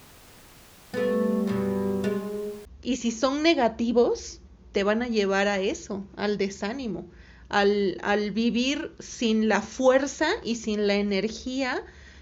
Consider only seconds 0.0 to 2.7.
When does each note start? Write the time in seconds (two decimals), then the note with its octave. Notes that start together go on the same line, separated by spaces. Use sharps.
0.94 G3 A3 B3
1.47 F#2 B2
2.04 G#3